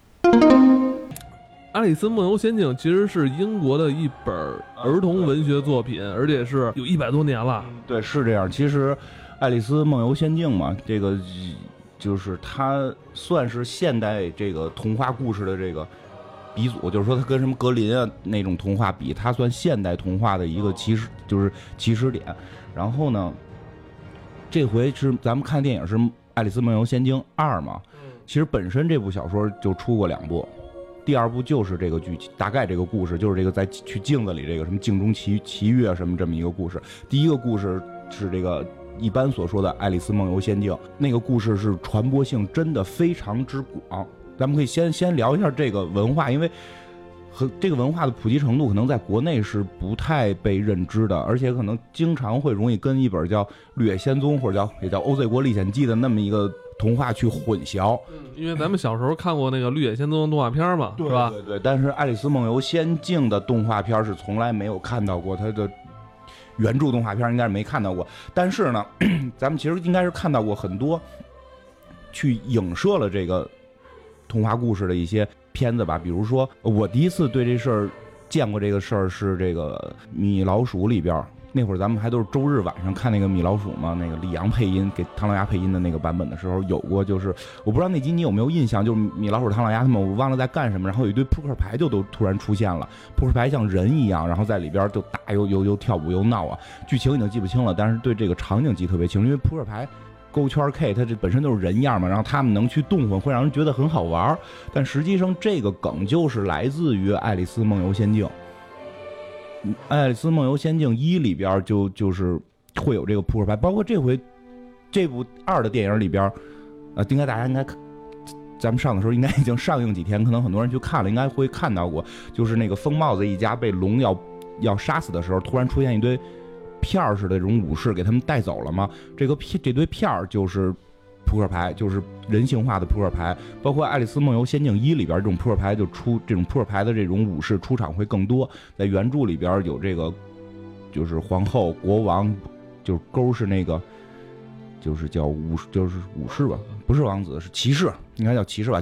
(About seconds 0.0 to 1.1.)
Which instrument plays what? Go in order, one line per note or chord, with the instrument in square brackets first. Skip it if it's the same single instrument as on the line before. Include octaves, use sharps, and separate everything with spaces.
[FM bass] F4
A#3
D#4
C4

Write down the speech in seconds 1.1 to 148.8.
《爱丽丝梦游仙境》其实是英国的一本儿童文学作品，而且是有一百多年了。对，是这样。其实，《爱丽丝梦游仙境》嘛，这个就是它算是现代这个童话故事的这个鼻祖，就是说它跟什么格林啊那种童话比，它算现代童话的一个起始，就是起始点。然后呢，这回是咱们看电影是《爱丽丝梦游仙境二》嘛？其实本身这部小说就出过两部。第二部就是这个剧情，大概这个故事就是这个在去镜子里这个什么镜中奇奇遇什么这么一个故事。第一个故事是这个一般所说的《爱丽丝梦游仙境》，那个故事是传播性真的非常之广。咱们可以先先聊一下这个文化，因为和这个文化的普及程度可能在国内是不太被认知的，而且可能经常会容易跟一本叫《绿野仙踪》或者叫也叫《欧 Z 国历险记》的那么一个。童话去混淆，因为咱们小时候看过那个《绿野仙踪》动画片嘛，是吧？对对。但是《爱丽丝梦游仙境》的动画片是从来没有看到过，它的原著动画片应该是没看到过。但是呢，咱们其实应该是看到过很多去影射了这个童话故事的一些片子吧。比如说，我第一次对这事儿见过这个事儿是这个《米老鼠》里边那会儿咱们还都是周日晚上看那个米老鼠嘛，那个李阳配音给唐老鸭配音的那个版本的时候，有过就是我不知道那集你有没有印象，就是米老鼠、唐老鸭他们我忘了在干什么，然后有一堆扑克牌就都突然出现了，扑克牌像人一样，然后在里边就打又又又跳舞又闹啊，剧情已经记不清了，但是对这个场景记特别清，因为扑克牌 勾圈 K 它这本身就是人样嘛，然后他们能去动换，会让人觉得很好玩，但实际上这个梗就是来自于《爱丽丝梦游仙境》。《爱丽丝梦游仙境一》里边就就是会有这个扑克牌，包括这回这部二的电影里边，呃，应该大家应该咱们上的时候应该已经上映几天，可能很多人去看了，应该会看到过，就是那个疯帽子一家被龙要要杀死的时候，突然出现一堆片儿似的这种武士给他们带走了吗，这个片这堆片儿就是。扑克牌就是人性化的扑克牌，包括《爱丽丝梦游仙境一》里边这种扑克牌就出这种扑克牌的这种武士出场会更多。在原著里边有这个，就是皇后、国王，就是勾是那个，就是叫武，就是武士吧，不是王子，是骑士，应该叫骑士吧。